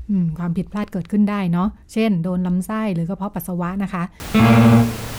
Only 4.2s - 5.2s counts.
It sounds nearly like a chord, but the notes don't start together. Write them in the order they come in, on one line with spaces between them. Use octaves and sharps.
A3 A#2 A#3